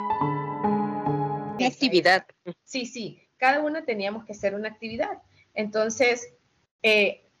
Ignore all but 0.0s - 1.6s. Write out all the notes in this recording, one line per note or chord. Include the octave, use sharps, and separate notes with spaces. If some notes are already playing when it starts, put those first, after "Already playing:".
Already playing: G#3 B5
A5
D3 B5
G#3 G#5
D3 G#5